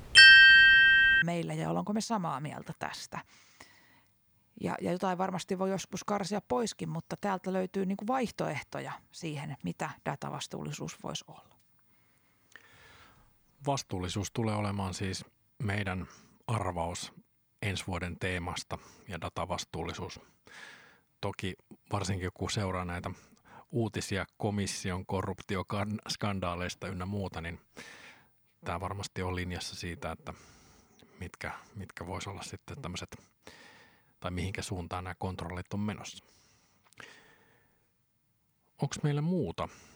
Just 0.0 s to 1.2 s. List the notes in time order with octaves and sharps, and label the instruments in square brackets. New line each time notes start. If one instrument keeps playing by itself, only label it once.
[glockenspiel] G6 A#6 E7 G7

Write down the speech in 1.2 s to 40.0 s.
meille ja ollaanko me samaa mieltä tästä. Ja, ja jotain varmasti voi joskus karsia poiskin, mutta täältä löytyy niin kuin vaihtoehtoja siihen, mitä datavastuullisuus voisi olla. Vastuullisuus tulee olemaan siis meidän arvaus ensi vuoden teemasta ja datavastuullisuus. Toki varsinkin kun seuraa näitä uutisia komission korruptioskandaaleista ynnä muuta, niin tämä varmasti on linjassa siitä, että mitkä, mitkä voisi olla sitten tämmöiset– tai mihinkä suuntaan nämä kontrollit on menossa. Onko meillä muuta,